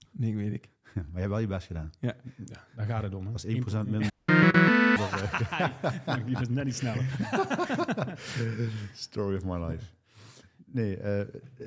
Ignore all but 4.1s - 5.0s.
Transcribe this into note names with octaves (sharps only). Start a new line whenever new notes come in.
D#3 F3
E3 F#3
E3 F#3
A3 B3